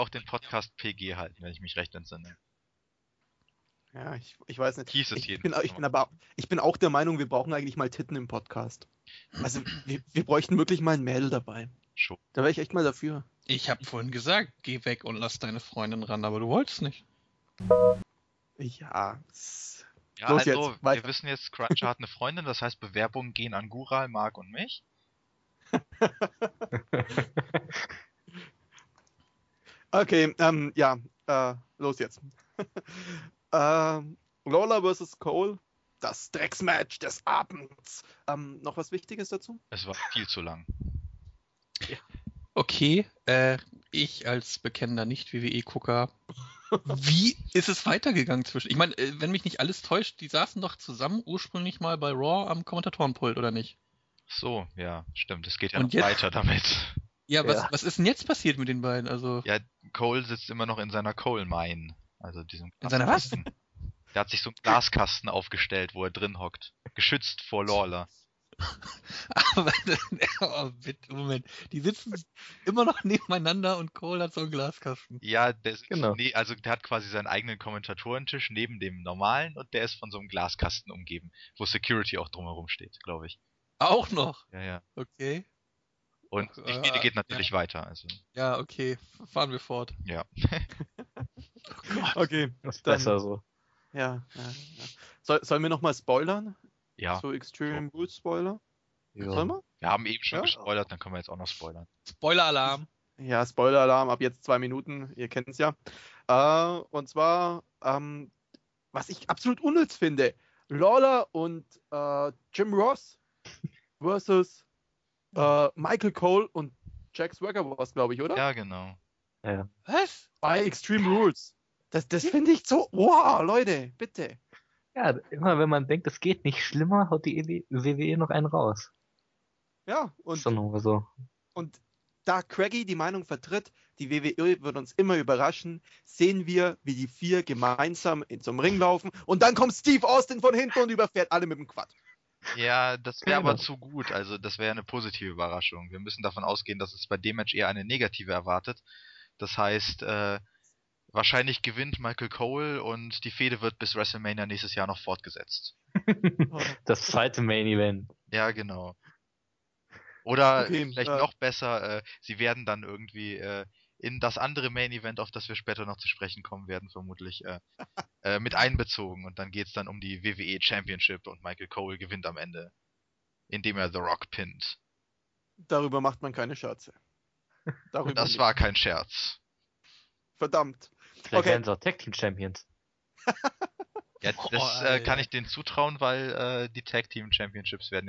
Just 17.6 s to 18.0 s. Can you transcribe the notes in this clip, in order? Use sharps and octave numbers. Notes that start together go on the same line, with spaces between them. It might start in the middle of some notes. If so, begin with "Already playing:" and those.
Already playing: G#2 F#3
B4 D#5